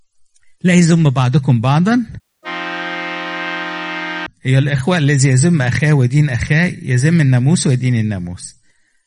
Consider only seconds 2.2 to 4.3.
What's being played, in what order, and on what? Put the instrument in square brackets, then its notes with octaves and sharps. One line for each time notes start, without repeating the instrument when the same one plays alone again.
[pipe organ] F3 C4 D#4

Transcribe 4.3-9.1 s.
هي الإخوة الذي يذم أخاه ودين أخاه يذم الناموس ودين الناموس.